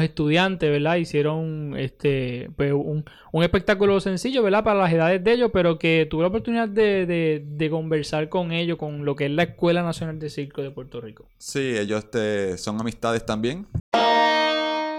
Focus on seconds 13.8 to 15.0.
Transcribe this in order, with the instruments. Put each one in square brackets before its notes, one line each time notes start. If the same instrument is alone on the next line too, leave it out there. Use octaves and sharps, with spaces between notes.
[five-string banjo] A#3 [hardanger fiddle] D#4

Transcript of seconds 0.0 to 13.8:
estudiantes, ¿verdad? Hicieron este pues, un, espectáculo sencillo, ¿verdad? Para las edades de ellos, pero que tuve la oportunidad de, conversar con ellos, con lo que es la Escuela Nacional de Circo de Puerto Rico. Sí, ellos este, son amistades también,